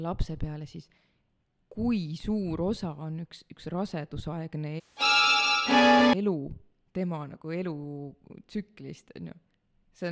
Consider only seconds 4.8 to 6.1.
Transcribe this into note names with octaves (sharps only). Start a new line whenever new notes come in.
G#5 D6 E6 F6
B3 C#4 G#4 A4 D5 G#5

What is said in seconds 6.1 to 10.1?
elu tema nagu elutsüklist, on ju. see